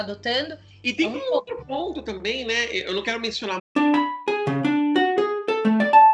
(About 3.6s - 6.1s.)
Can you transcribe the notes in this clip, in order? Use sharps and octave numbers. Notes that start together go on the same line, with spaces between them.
D4
B5
G#4
C#3
D4
F#4
G#4
A4
A3
D5
A5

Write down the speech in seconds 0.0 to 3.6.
adotando. E tem um um outro ponto também, né? Eu não quero mencionar